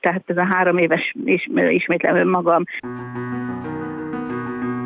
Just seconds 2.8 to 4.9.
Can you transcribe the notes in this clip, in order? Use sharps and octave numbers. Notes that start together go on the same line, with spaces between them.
B2
B2
B2
B3
F#2
D#3
B3
D#3
B3
B2
B2
B2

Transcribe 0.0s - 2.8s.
Tehát ez a három éves, ismétlem önmagam,